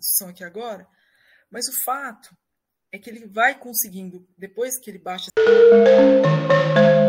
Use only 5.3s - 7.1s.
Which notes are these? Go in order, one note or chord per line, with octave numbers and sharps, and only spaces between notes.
A4
G#3 A#4
G#3
C5
C#4
D#3 C#5
D#3 C#5
G#3 C5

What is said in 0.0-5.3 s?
discussão aqui agora, mas o fato é que ele vai conseguindo, depois que ele baixa